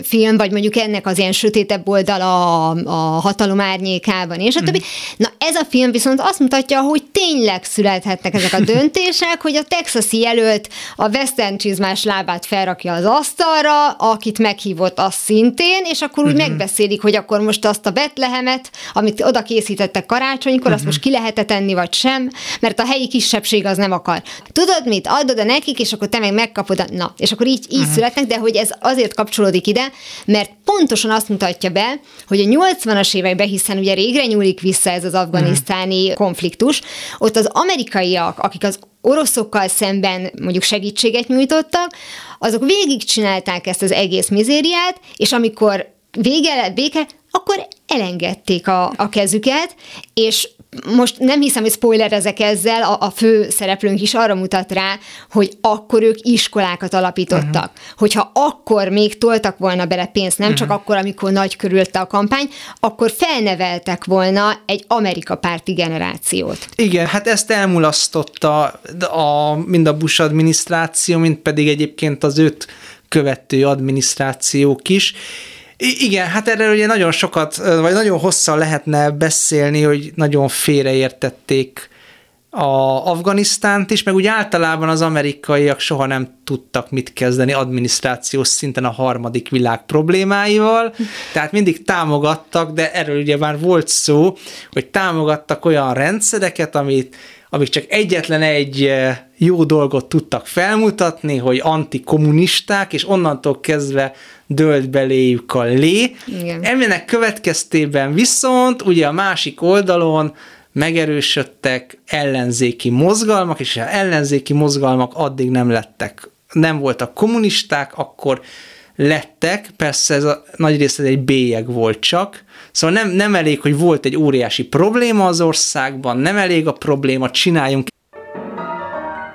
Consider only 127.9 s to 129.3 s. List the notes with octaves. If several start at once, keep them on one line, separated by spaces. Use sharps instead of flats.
A4 D5
C#3 F#3 G#3 A#3
F3 E5 A#5 D#6 F6
C#5 D5
D#2 D#4 A#5 C#6 G6
F#6 C7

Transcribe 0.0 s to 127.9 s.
film, vagy mondjuk ennek az ilyen sötétebb oldala a, a hatalom árnyékában, és a többi. Uh-huh. Na ez a film viszont azt mutatja, hogy tényleg születhetnek ezek a döntések, hogy a texasi jelölt a western csizmás lábát felrakja az asztalra, akit meghívott az szintén, és akkor úgy uh-huh. megbeszélik, hogy akkor most azt a Betlehemet, amit oda készítettek karácsonykor, uh-huh. azt mhm. most ki lehet tenni, vagy sem, mert a helyi kisebbség az nem akar. Tudod mit? Adod a nekik, és akkor te meg megkapod. A... Na, és akkor így, így uh-huh. születnek, de hogy ez azért kapcsolódik ide, mert pontosan azt mutatja be, hogy a 80-as években, hiszen ugye régre nyúlik vissza ez az afganisztáni uh-huh. konfliktus, ott az amerikaiak, akik az oroszokkal szemben mondjuk segítséget nyújtottak, azok végigcsinálták ezt az egész mizériát, és amikor vége lett béke, akkor elengedték a, a kezüket, és most nem hiszem, hogy spoilerezek ezzel, a, a fő szereplőnk is arra mutat rá, hogy akkor ők iskolákat alapítottak. Uh-huh. Hogyha akkor még toltak volna bele pénzt, nem uh-huh. csak akkor, amikor nagy körülte a kampány, akkor felneveltek volna egy Amerika párti generációt. Igen, hát ezt elmulasztotta a, mind a Bush adminisztráció, mind pedig egyébként az őt követő adminisztrációk is, igen, hát erről ugye nagyon sokat, vagy nagyon hosszan lehetne beszélni, hogy nagyon félreértették a Afganisztánt is, meg úgy általában az amerikaiak soha nem tudtak mit kezdeni adminisztrációs szinten a harmadik világ problémáival, tehát mindig támogattak, de erről ugye már volt szó, hogy támogattak olyan rendszereket, amit amik csak egyetlen egy jó dolgot tudtak felmutatni, hogy antikommunisták, és onnantól kezdve dölt beléjük a lé. Igen. Ennek következtében viszont ugye a másik oldalon megerősödtek ellenzéki mozgalmak, és ha ellenzéki mozgalmak addig nem lettek, nem voltak kommunisták, akkor lettek, persze ez a nagy része egy bélyeg volt csak, szóval nem, nem elég, hogy volt egy óriási probléma az országban, nem elég a probléma, csináljunk